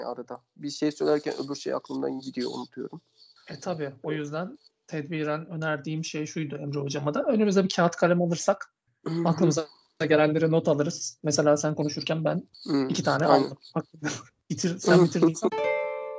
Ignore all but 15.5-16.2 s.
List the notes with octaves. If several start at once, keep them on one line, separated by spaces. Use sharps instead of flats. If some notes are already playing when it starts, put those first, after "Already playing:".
A4
D5
C5